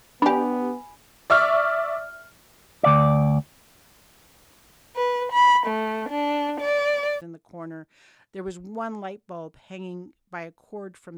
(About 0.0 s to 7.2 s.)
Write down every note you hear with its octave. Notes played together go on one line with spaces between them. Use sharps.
B3 D4 G4 G#5 B5
D5 E5 C#6 F6
D2 D5
B4
B5
A3
D4
D5